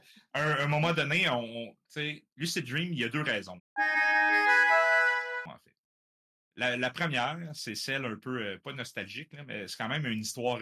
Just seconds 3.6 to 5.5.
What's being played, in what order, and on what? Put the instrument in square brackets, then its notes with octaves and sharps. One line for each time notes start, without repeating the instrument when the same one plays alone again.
[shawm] D#4 [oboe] G#5
[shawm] D#4
D#4
G#4
B4
B4
[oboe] E5